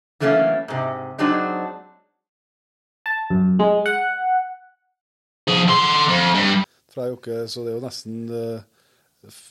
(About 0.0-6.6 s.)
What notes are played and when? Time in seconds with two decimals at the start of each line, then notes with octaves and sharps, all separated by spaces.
0.20 E3 F#3 A3 A#3 C4 C#4
0.68 G#2 C3
1.18 F#3 G#3 C4 D4 D#4
3.06 A5
3.30 F#2
3.59 G#3
3.86 F#5
5.48 F3 G#4
5.68 D3 C6
6.08 F2
6.34 G2